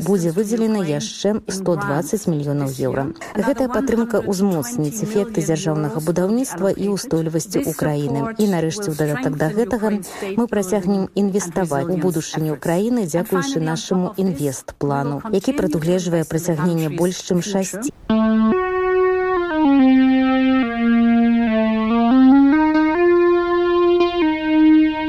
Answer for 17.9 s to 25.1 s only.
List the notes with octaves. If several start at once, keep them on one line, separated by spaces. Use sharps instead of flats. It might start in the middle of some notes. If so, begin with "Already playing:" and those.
A3
F#4
F4
D#4
C#4
C4
A#3
A3
A#3
C4
C#4
D#4
D#4
F4
F4
D#4